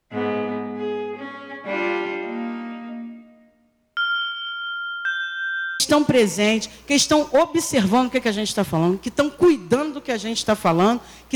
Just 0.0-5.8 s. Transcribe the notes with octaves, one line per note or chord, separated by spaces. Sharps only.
G#2 B3
G#4
C#4
G3 D4 F4
A#3 D#4
F6
G6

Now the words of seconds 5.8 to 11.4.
estão presentes, que estão observando o que, é que a gente está falando, que estão cuidando do que a gente está falando, que